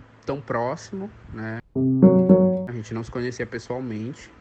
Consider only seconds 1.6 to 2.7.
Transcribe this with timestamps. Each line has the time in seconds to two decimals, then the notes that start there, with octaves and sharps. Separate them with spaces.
1.75 C3
2.02 F#3
2.29 F#3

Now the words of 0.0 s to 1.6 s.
tão próximo, né?